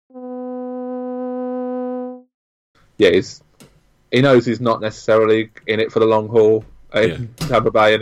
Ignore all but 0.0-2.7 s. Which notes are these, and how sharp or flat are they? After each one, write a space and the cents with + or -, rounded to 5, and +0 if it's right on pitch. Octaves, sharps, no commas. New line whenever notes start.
B3 +25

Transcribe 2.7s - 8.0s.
yeah, he's he knows he's not necessarily in it for the long haul in Tampa Bay, and